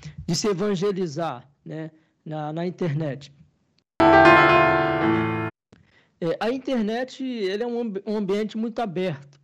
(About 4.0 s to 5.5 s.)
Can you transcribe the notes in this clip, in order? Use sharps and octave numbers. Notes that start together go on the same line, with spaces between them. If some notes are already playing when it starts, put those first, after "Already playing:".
Already playing: E2 D3 E4 G4 A4
G4
F4
E4
F4
A2 E3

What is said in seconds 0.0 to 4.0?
de se evangelizar né, na, na internet.